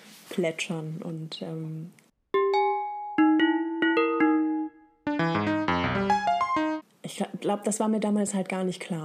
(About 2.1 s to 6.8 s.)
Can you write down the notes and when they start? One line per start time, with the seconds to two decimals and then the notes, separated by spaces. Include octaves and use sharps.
2.34 G4
2.54 G#5
3.18 D#4
3.40 E4
3.82 E4
3.97 A#4
4.20 D#4
5.07 D4
5.19 E3
5.35 G#2
5.47 D#4
5.68 F2
5.84 B1
5.95 G3
6.10 G#5
6.27 F5
6.41 C6
6.56 D#4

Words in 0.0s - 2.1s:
plätschern. Und ähm,